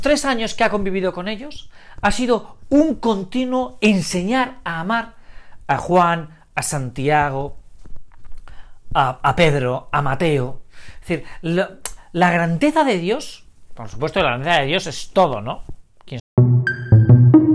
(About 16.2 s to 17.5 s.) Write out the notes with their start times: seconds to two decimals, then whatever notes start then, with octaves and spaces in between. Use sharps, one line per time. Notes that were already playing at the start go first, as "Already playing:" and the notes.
16.38 B2
16.67 G6
16.92 A2
17.09 B2
17.34 D#4